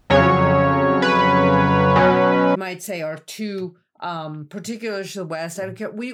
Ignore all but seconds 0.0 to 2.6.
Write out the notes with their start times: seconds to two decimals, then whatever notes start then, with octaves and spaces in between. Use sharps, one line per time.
0.10 F2 C#3 F#3 C#4 C#5
1.02 B4
1.96 B2 F#3 C#4